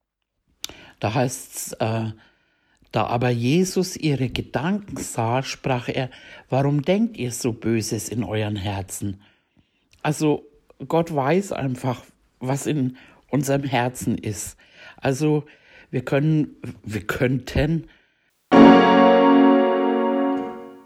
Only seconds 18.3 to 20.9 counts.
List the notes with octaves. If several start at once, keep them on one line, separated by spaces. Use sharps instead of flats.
F#3 A3 A#3 C#4 F#4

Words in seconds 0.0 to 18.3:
Da heißt es, äh, da aber Jesus ihre Gedanken sah, sprach er, warum denkt ihr so Böses in euren Herzen? also Gott weiß einfach, was in unserem Herzen ist. Also wir können, wir könnten